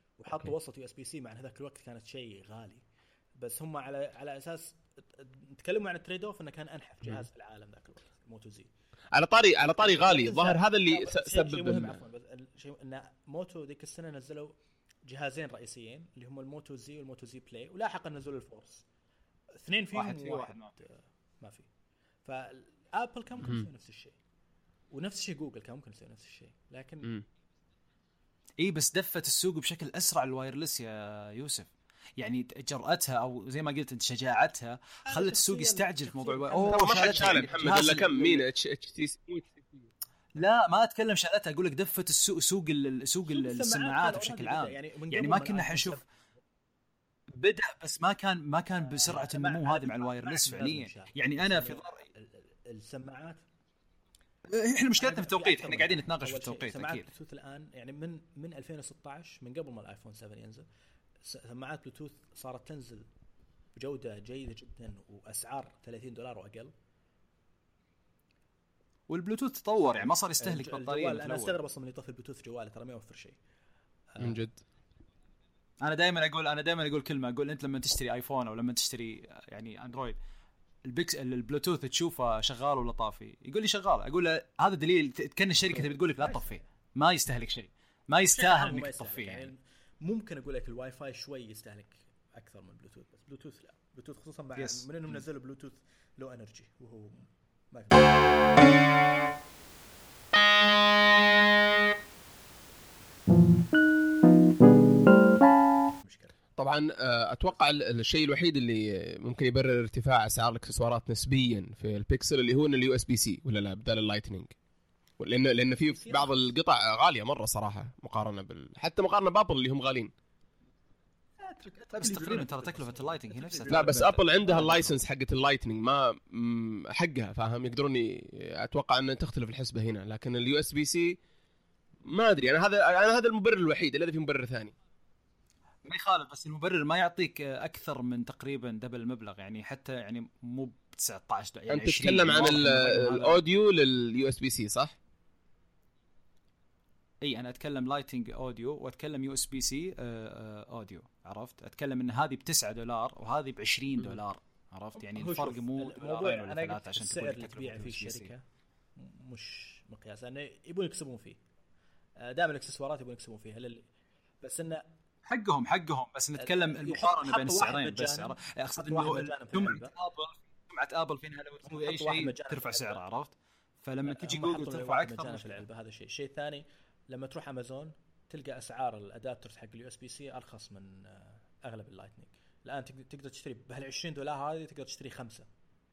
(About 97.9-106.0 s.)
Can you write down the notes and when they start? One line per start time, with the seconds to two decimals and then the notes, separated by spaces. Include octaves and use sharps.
97.91 D2 C5
98.57 D3 C#4
100.34 G#4 D#5
103.27 F#2 A#2 E3 F3
103.73 D#4 F#6
104.23 F3 B3 D#4 F4
104.60 B2 D#3 G3 B3 D4 G#4
105.07 G3 A3 E4 C5 F6
105.41 C#4 F5 G#5 A5 B5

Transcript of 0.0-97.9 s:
وحطوا وصلة USB-C مع إن هذاك الوقت كانت شيء غالي. بس هم على على أساس نتكلموا عن ال trade-off إنه كان أنحف جهاز في العالم ذاك الوقت Moto Z. على طاري على طاري غالي ظاهر هذا اللي لا، س- بس شيء- شيء سبب مهم إن- عفوا بس الشيء ان Moto ذيك السنة نزلوا جهازين رئيسيين اللي هم ال Moto Z وال Moto Z Play ولاحقا نزلوا ال Force اثنين فيهم واحد فيه وواحد آه، ما في. ف Apple كان ممكن يسوي نفس الشيء. ونفس الشيء جوجل كان ممكن يسوي نفس الشيء لكن. اي بس دفت السوق بشكل أسرع ال wireless يا يوسف. يعني جرأتها أو زي ما قلت أنت شجاعتها خلت السوق يستعجل في موضوع ترى ما حد شالتها. شاله محمد إلا ال- كم مين؟ H HTC لا ما أتكلم شالتها أقول لك دفت السوق سوق ال- سوق ال- السماعات بشكل عام. يعني يعني ما كنا حنشوف بدأ بس ما كان ما كان بسرعة النمو هذه مع ال wireless فعليا. يعني أنا في السماعات إحنا مشكلتنا في التوقيت إحنا قاعدين. نتناقش في التوقيت أكيد. بلوتوث الآن يعني من من 2016 من قبل ما ال iPhone 7 ينزل سماعات بلوتوث صارت تنزل بجودة جيدة جدا وأسعار 30 دولار وأقل. والبلوتوث تطور يعني ما صار يستهلك بطارية أنا. أستغرب أصلا من يطفي البلوتوث جواله ترى ما يوفر شيء. من جد. أنا دائما أقول أنا دائما أقول كلمة أقول أنت لما تشتري iPhone أو لما تشتري يعني Android البيكس البلوتوث تشوفه شغال ولا طافي؟ يقول لي شغال. أقول له هذا دليل كان الشركة تبي تقول لك لا تطفيه ما يستهلك شيء. ما يستاهل إنك تطفيه يعني. ممكن أقول لك الواي فاي شوي يستهلك أكثر من البلوتوث بس بلوتوث لا. بلوتوث خصوصا مع yes. من إنهم نزلوا Bluetooth Low Energy وهو ما في